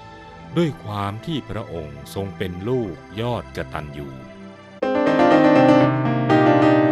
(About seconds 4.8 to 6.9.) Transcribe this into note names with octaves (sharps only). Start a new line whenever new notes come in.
G#3 C4
D4
D#3 C4 D#4
D4 F4
D#3 C4 D#4
D4
C3 C4
D4
C3
A#3
A#2 D#4 G4
D4 F4
A#2
D#4 G4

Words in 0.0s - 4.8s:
ด้วยความที่พระองค์ทรงเป็นลูกยอดกตัญญู